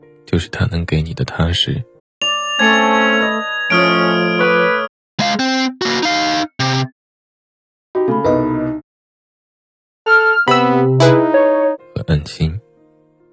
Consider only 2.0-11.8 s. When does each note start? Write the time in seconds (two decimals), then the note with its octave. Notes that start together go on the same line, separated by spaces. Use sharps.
2.22 D5 F7
2.59 A3 C4 C#4 A5 G#6
3.20 B4 D#5 B5
3.70 A2 F3 C#4 D#6 F6 D7
4.39 B4 C#5 B5 D6
5.20 G#3 F5
5.39 C4
5.82 A#3 F#4
6.03 D#4 F5
6.60 C3
7.95 D#4 F#4 G4
8.08 C#3 A3 A4 B5
8.24 C2 B2 D#4 A#4 B4 D#5
10.06 A4 F6
10.48 C3 B3 B5 E6
11.00 D#4 E4 G#4 B4
11.34 C#5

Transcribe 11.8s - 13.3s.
和安心。